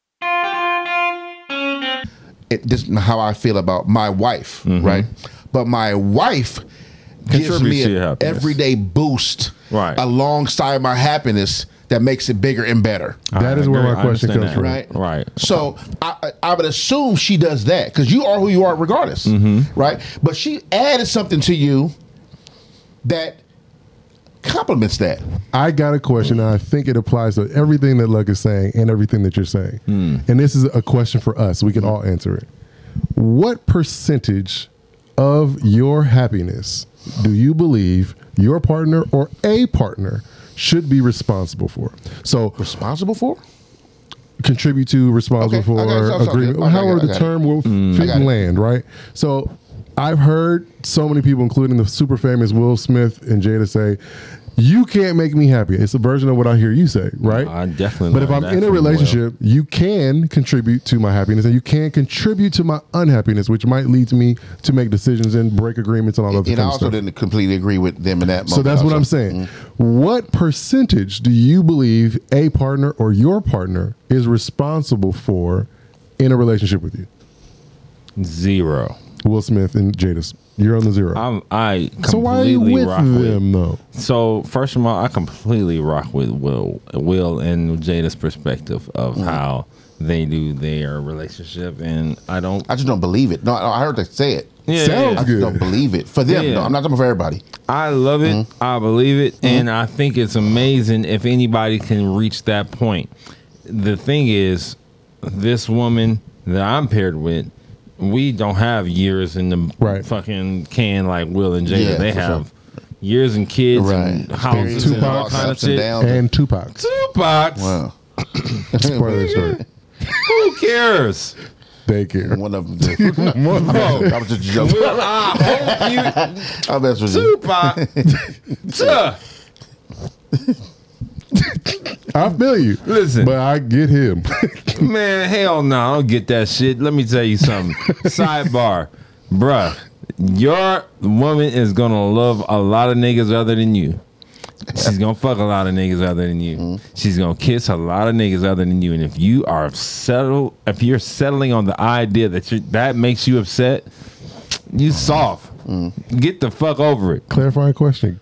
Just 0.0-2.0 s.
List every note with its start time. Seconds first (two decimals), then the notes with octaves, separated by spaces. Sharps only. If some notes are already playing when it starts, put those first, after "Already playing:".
0.22 F4
0.44 G4
0.54 F4
0.86 F4
1.50 C#4
1.82 C4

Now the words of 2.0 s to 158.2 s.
it, this is how I feel about my wife, right? But my wife gives Mm-hmm. Me an everyday boost Right. alongside my happiness that makes it bigger and better. That I is where my question comes that. from. Right. Right. So I, I I would assume she does that because you are who you are regardless, Mm-hmm. right? But she added something to you that complements that. I got a question, and I think it applies to everything that Lucc is saying and everything that you're saying. Hmm. And this is a question for us. We can all answer it. What percentage of your happiness do you believe your partner or a partner should be responsible for? So Responsible for? contribute to, responsible Okay, for, it. So- agreement, okay, however the term will Mm. fit and land, right? So I've heard so many people, including the super famous Will Smith and Jada, say, "You can't make me happy." It's a version of what I hear you say, right? I definitely But if I'm in a from Will. relationship, you can contribute to my happiness, and you can contribute to my unhappiness, which might lead to me to make decisions and break agreements and all of that And I also stuff. didn't completely agree with them in that moment. So that's what. I'm saying. Mm-hmm. What percentage do you believe a partner or your partner is responsible for in a relationship with you? Zero. Will Smith and Jadis. You're on the 0 I'm, I completely so why are you with rock with them though? So first of all, I completely rock with Will, Will and Jada's perspective of Mm-hmm. how they do their relationship, and I don't. I just don't believe it. No, I heard they say it. Yeah, Sounds yeah, I just good. don't believe it for them. Yeah. No, I'm not talking for everybody. I love it. Mm-hmm. I believe it, and I think it's amazing if anybody can reach that point. The thing is, this woman that I'm paired with, we don't have years in the Right. fucking can like Will and Jada. Yeah, they for have years and kids Right. and houses Tupac. and all kind of Ups and and Tupac. Tupac. Wow. That's part of the story. Who cares? They care. One of them. I was just joking. Well, I hope I mess with you, you. Tupac. I feel you. Listen. But I get him. Man, hell no, I don't get that shit. Let me tell you something. Sidebar, bruh, your woman is gonna love a lot of niggas other than you. She's gonna fuck a lot of niggas other than you. Mm-hmm. She's gonna kiss a lot of niggas other than you. And if you are settled, if you're settling on the idea that you that makes you upset, you soft. Get the fuck over it. Clarifying question.